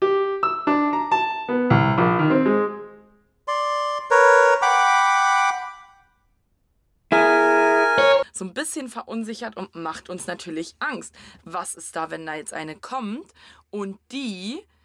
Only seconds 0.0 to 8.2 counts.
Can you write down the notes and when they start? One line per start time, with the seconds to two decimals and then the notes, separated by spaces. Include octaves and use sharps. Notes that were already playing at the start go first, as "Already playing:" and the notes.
0.02 G4
0.43 E6
0.67 D4
0.93 A#5
1.12 A5
1.49 B3
1.70 C2
1.98 A#1
2.19 D#3
2.30 C4
2.46 G#3
3.48 D5 C6
4.11 A#4 B4 C#5
4.62 F#5 G5 B5 D6
7.12 E4 G#4 A#4 G#5
7.98 C#5